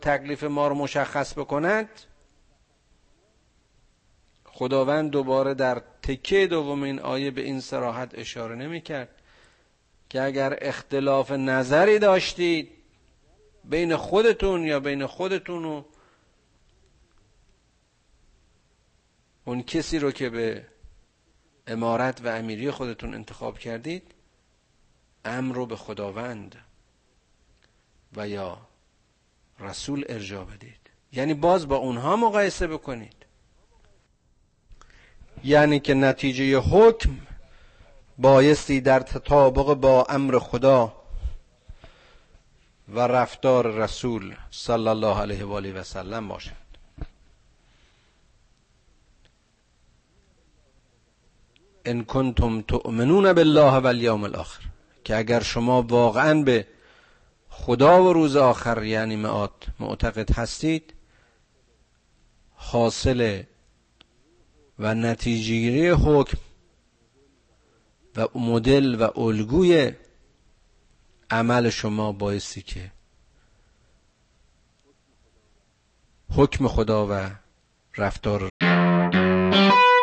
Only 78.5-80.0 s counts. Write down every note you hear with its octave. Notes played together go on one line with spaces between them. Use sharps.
F2
F#2
G3
B4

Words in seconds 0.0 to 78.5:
تکلیف ما رو مشخص بکند خداوند دوباره در تکه دوم این آیه به این سراحت اشاره نمی کرد که اگر اختلاف نظری داشتید بین خودتون یا بین خودتون و اون کسی رو که به امارت و امیری خودتون انتخاب کردید امر رو به خداوند و یا رسول ارجا بدید. یعنی باز با اونها مقایسه بکنید. یعنی که نتیجه حکم بایستی در تطابق با امر خدا و رفتار رسول صلی الله علیه و آله و سلم باشد. ان کنتم تؤمنون بالله و الیوم الاخر. که اگر شما واقعا به خدا و روز آخر یعنی معاد معتقد هستید حاصل و نتیجه حکم و مدل و الگوی عمل شما بایستی که حکم خدا و رفتار